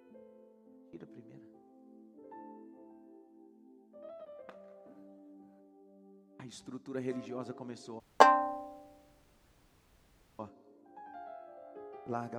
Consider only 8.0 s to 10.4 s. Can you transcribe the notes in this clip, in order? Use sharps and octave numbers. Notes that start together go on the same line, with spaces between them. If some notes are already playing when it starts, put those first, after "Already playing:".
C4 D4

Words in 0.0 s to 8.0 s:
tira a primeira. A estrutura religiosa começou,